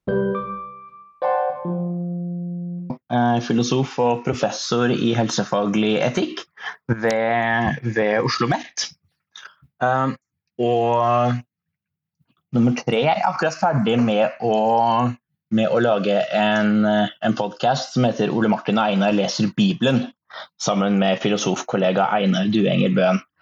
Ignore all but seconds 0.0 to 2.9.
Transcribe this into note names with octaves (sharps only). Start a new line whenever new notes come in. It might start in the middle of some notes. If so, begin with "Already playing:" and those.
C2 G3 B4 G6
D6
C5 D5 F#5 G5 A5 C6
F3